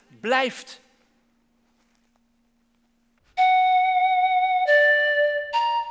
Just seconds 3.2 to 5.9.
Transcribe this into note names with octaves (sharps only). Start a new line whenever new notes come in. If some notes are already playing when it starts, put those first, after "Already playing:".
F#5
D5
A#5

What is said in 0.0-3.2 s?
blijft.